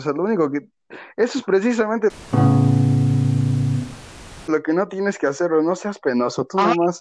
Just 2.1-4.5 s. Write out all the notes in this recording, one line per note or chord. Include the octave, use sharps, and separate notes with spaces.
A2 C#3 B3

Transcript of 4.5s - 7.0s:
lo que no tienes que hacer, bro, no seas penoso, tú nomás,